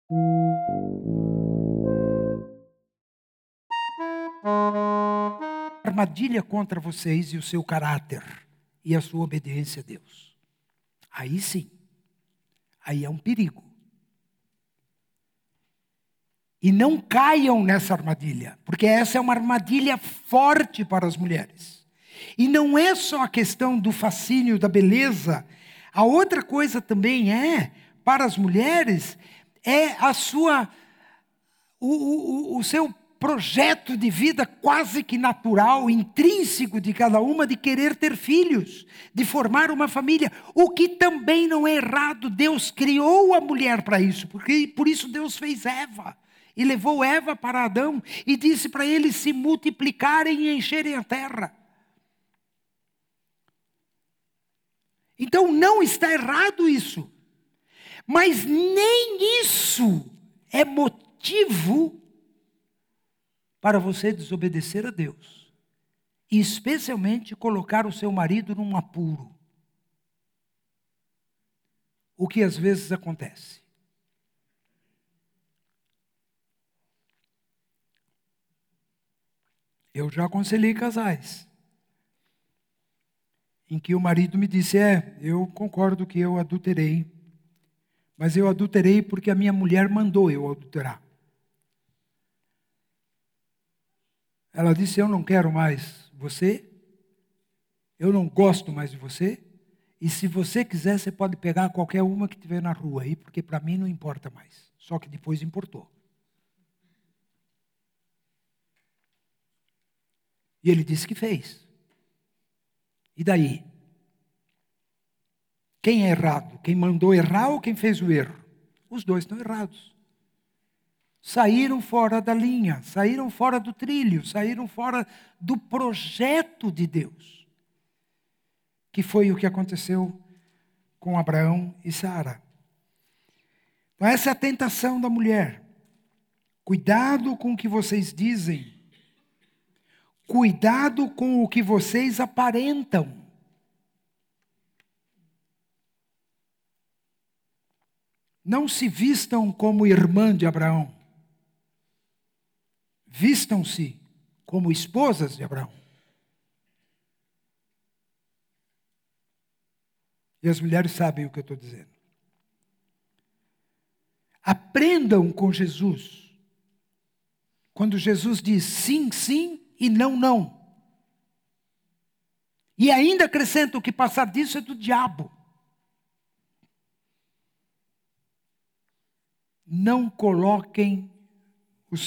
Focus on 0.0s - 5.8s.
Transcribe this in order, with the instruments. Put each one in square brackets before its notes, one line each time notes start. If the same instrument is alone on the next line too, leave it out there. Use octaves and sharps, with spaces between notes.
[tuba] E3 [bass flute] F5
[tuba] G1
[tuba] A1 [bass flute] E3
[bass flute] C5
[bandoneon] A#5
E4
G#3
G#3
D#4